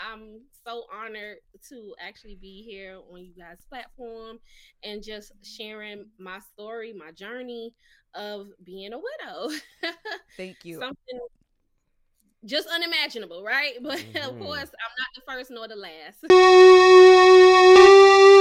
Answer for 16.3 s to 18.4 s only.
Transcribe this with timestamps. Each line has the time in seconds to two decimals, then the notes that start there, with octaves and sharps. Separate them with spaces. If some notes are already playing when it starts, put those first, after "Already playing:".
Already playing: F#4
17.76 G4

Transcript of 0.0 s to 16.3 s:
I'm so honored to actually be here on you guys' platform and just sharing my story, my journey of being a widow. Thank you. Something just unimaginable, right? But mm-hmm. of course, I'm not the first nor the last.